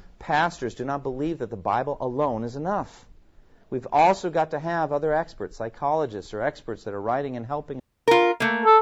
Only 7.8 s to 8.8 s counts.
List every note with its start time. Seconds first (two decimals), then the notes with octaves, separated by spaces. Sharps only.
8.08 F4 A#4
8.40 A3 A#3
8.66 A4